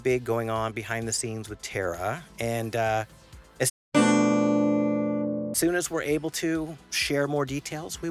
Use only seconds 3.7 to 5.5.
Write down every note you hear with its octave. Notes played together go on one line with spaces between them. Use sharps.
F2 B2 A3 D4